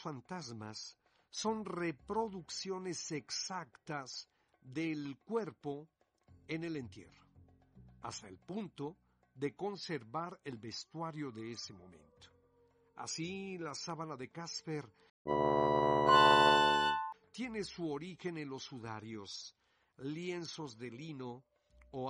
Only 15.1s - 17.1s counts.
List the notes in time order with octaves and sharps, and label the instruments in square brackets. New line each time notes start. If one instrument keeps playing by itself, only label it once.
[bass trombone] D2 [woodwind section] C3 B5
[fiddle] A5 F#6 [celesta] C6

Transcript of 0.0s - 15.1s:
fantasmas son reproducciones exactas del cuerpo en el entierro, hasta el punto de conservar el vestuario de ese momento. Así, la sábana de Casper